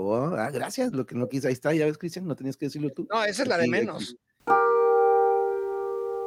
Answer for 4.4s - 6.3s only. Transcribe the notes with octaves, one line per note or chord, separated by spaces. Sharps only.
G4 A#4